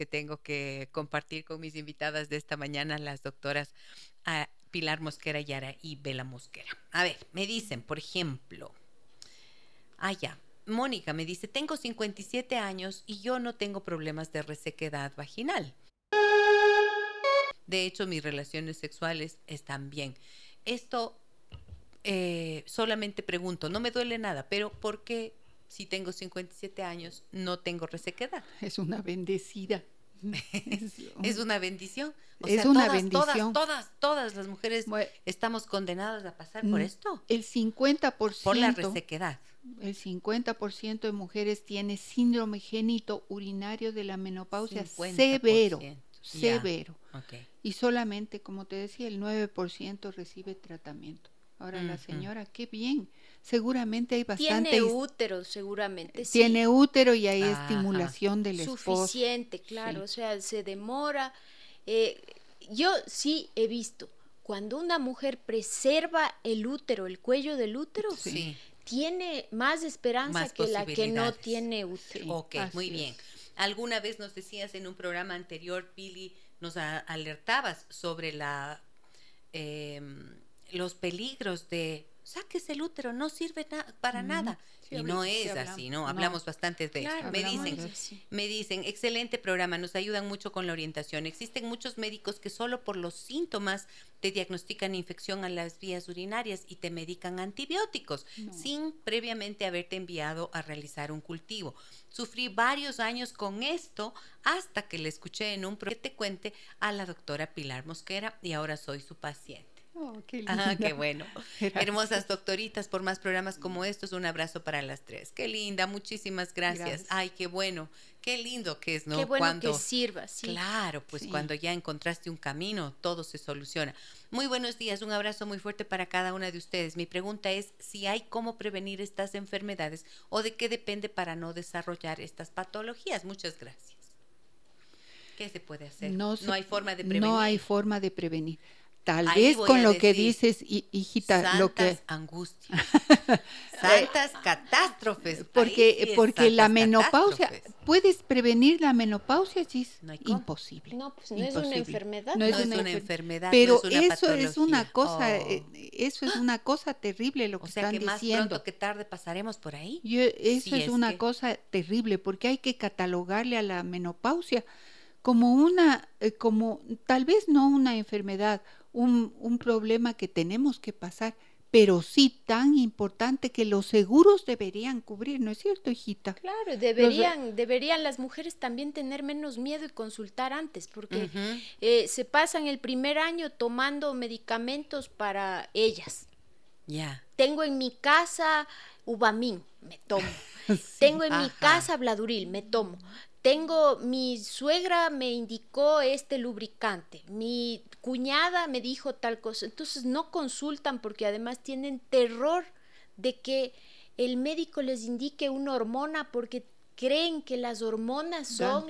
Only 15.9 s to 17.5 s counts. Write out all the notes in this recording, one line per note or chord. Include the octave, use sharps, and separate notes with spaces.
G#4
C#5